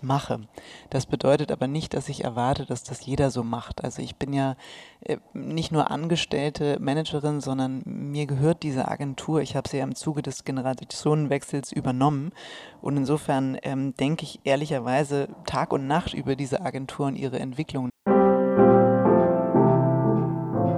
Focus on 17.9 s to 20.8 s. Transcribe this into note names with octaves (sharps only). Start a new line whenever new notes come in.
G3 C4 G4
A#2 G3 C4 G4
F3 A3 C4 E4 G4
C3 E3 A3 E4 G4
E3 A3 E4 G4
A2 E3 A3 C4 F4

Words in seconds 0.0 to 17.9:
mache. Das bedeutet aber nicht, dass ich erwarte, dass das jeder so macht. Also ich bin ja äh, nicht nur angestellte Managerin, sondern mir gehört diese Agentur. Ich habe sie ja im Zuge des Generationenwechsels übernommen. Und insofern ähm, denke ich ehrlicherweise Tag und Nacht über diese Agentur und ihre Entwicklung